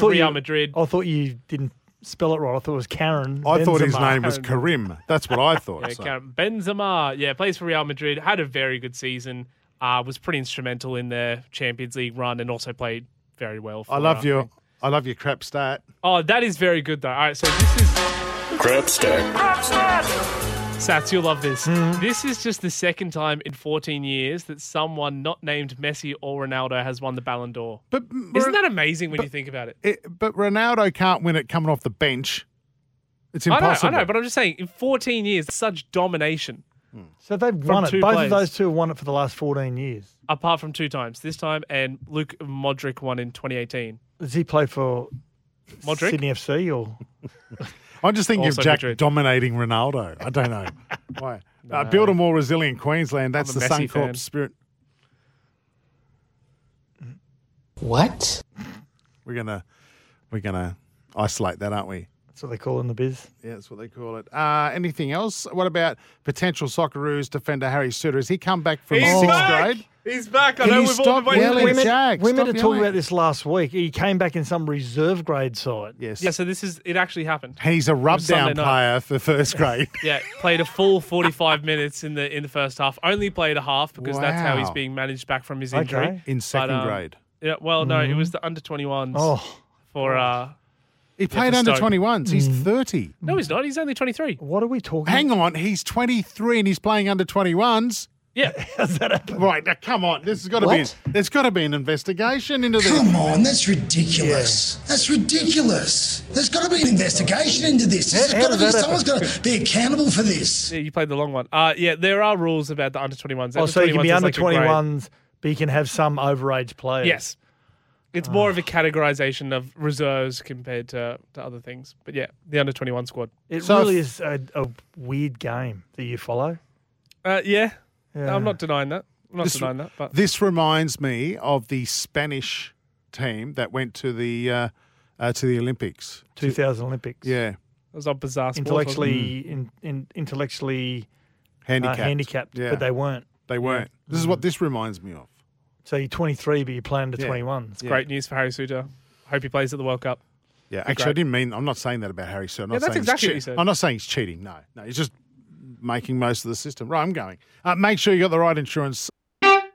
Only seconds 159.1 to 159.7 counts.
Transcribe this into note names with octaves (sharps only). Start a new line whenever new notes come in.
G4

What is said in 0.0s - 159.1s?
thought Real you- Madrid. I thought you didn't spell it right. I thought it was Karen. I thought his Benzema. name was Karim. That's what I thought. Yeah, so. Karen Benzema. Yeah, plays for Real Madrid. Had a very good season. Uh, was pretty instrumental in their Champions League run, and also played very well. For, I love uh, your. I love your crap stat. Oh, that is very good though. All right, so this is Crap stack. Sats. You'll love this. Hmm. This is just the second time in 14 years that someone not named Messi or Ronaldo has won the Ballon d'Or. But Isn't that amazing when you think about it? it, but Ronaldo can't win it coming off the bench. It's I know, impossible. I know, but I'm just saying, in 14 years, such domination, So they've won it. Both players. of those two have won it for the last 14 years. apart from two times. This time, and Luke Modric won in 2018. Does he play for Modric? Sydney FC or? I'm just thinking Also of Jack Madrid. dominating Ronaldo. I don't know why. Uh, build a more resilient Queensland. That's the a Messi Suncorp fan. spirit. What? We're gonna we're gonna isolate that, aren't we? That's what they call it in the biz. Yeah, that's what they call it. Uh, anything else? What about potential Socceroos defender Harry Souttar? Has he come back from He's sixth back! grade? He's back. I Can know you we've all stop been waiting yelling? for we. Jack, we meant stop to talk about this last week. He came back in some reserve grade side. Yes. Yeah, so this is it. Actually happened. And he's a rub down player for first grade. Yeah, played a full 45 minutes in the in the first half. Only played a half because that's how he's being managed back from his injury. Okay. in second um, grade. Yeah, well, no, it was the under 21s Oh, for uh He played for under Stoke. 21s. He's 30. No, he's not. He's only 23. What are we talking? Hang on, he's 23 and he's playing under 21s. Yeah. How's that happen? Right, now, come on. This has got to be. What? There's got to be an investigation into this. Come on, that's ridiculous. That's ridiculous. There's got to be an investigation into this. There's How- got how to be that someone's got to be accountable for this. Yeah, you played the long one. Uh, yeah, there are rules about the under 21s. Oh, so you can be under like 21s, but you can have some overage players. Yes. It's more of a categorization of reserves compared to, to other things. But yeah, the under 21 squad. It So really is a, a weird game that you follow. Uh, yeah. Yeah. I'm not denying that. I'm not This- denying that. But This reminds me of the Spanish team that went to the uh, uh, to the Olympics. 2000 Olympics. Yeah, it was a bizarre sport. wasn't it? Intellectually, in, in, intellectually uh, handicapped. handicapped, Yeah. but they weren't. They weren't. This is what this reminds me of. So you're 23, but you're playing to Yeah. 21s. Yeah. Great news for Harry Souttar. Hope he plays at the World Cup. Yeah, actually, I didn't mean. I'm not saying that about Harry. Sir, I'm not Yeah, that's saying he's exactly what you said. I'm not saying he's cheating. No, no, he's just making most of the system. Right, I'm going. Uh, make sure you got the right insurance